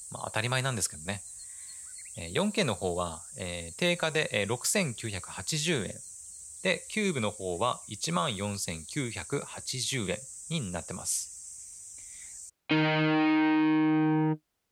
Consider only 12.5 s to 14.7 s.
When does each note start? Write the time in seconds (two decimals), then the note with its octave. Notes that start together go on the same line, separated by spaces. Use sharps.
12.71 D#3 D#4